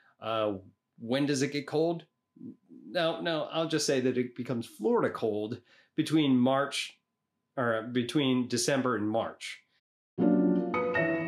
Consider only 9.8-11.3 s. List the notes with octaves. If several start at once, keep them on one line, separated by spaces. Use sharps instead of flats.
F3 F#3 A#3 C#4 D4 F4
B4 D#6 C#7
E3 C#5 E5 A#6 E7